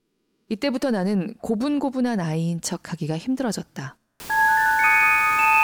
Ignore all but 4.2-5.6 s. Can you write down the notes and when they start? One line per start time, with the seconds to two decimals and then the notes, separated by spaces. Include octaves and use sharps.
4.30 A5 G#6
4.48 F#6
4.57 A6
4.66 F#6
4.79 C#7
4.84 D#6 D#7
5.03 D#6
5.20 D#6
5.33 D#7
5.39 A5 E7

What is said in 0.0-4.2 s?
이때부터 나는 고분고분한 아이인 척 하기가 힘들어졌다.